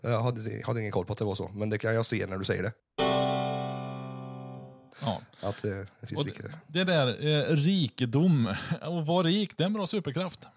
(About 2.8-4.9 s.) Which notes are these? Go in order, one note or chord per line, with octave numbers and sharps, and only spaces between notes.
C3 G3 A3 F#4